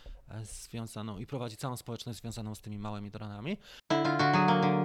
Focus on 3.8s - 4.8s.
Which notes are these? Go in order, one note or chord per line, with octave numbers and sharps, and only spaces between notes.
D3 E4
D3 F4
D3 F#4
F#3 G#4
A#3
D3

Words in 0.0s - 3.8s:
e, związaną i prowadzi całą społeczność związaną z tymi małymi dronami.